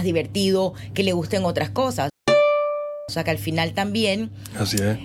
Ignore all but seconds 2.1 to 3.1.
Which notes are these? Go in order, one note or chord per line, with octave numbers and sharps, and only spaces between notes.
D5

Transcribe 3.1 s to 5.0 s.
O sea, que al final también Así es.